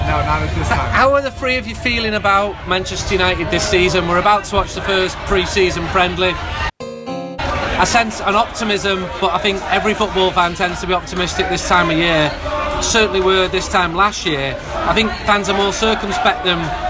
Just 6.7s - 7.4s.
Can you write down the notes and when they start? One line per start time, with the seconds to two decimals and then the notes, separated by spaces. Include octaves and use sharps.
6.81 D#2 C5
7.07 C#3 F3 C4